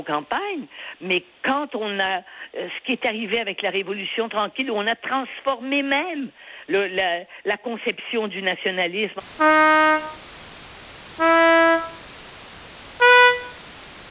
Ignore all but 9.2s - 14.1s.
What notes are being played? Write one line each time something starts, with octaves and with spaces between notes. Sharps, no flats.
D#4
E4
B4